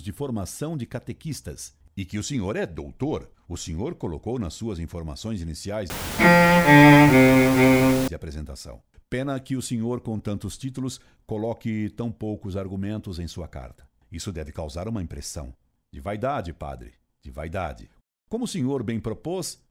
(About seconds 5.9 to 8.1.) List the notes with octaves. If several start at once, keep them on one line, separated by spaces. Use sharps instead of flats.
F3
D3
C3
C3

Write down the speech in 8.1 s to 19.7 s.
de apresentação. Pena que o senhor, com tantos títulos, coloque tão poucos argumentos em sua carta. Isso deve causar uma impressão. De vaidade, padre, de vaidade. Como o senhor bem propôs,